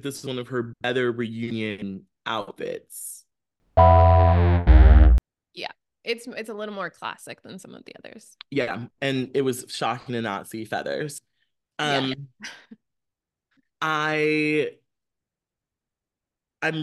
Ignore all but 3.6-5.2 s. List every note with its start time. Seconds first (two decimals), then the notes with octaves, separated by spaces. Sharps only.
3.77 F2 E5 F#5 B5
4.67 A#1 D#2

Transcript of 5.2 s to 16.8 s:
Yeah. It's it's a little more classic than some of the others. Yeah, and it was shocking to not see feathers. Um, Yeah. I I'm